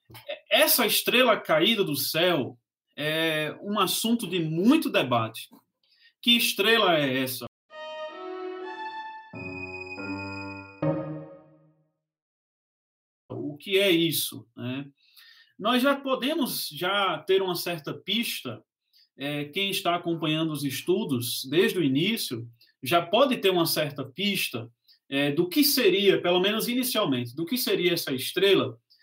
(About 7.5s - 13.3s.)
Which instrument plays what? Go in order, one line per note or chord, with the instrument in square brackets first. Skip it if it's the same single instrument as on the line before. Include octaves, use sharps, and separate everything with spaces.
[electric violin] D#5 A#5
E4 F#4
A5
[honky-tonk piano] F#2 [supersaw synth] D#7
[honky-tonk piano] G2
[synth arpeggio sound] D#3 C#5 D#5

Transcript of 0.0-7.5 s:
essa estrela caída do céu é um assunto de muito debate. Que estrela é essa?